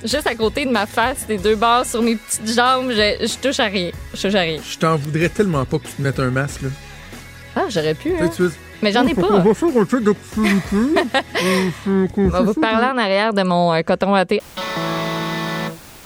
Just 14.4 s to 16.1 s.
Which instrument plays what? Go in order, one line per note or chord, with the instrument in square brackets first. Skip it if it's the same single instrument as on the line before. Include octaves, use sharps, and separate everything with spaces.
[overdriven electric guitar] F#3 A3
[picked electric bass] E3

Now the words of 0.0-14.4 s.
Juste à côté de ma face, les deux barres sur mes petites jambes. Je, je touche à rien. Je touche à rien. Je t'en voudrais tellement pas que tu te mettes un masque là. Ah, j'aurais pu, Tu sais, tu fais- Mais j'en ai On pas. va faire un peu d'activité. On va vous parler en arrière de mon euh, coton watté.